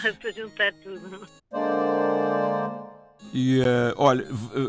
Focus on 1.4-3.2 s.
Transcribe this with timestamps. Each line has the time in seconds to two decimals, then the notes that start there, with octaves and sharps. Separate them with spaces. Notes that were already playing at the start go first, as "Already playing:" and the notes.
1.53 D3 G#3 A#3 C5 D5